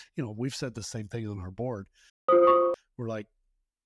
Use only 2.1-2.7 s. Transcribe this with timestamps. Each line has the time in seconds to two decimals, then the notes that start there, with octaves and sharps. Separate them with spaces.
2.28 F4 C5 D#6
2.47 C#6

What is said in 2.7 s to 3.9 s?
We're like,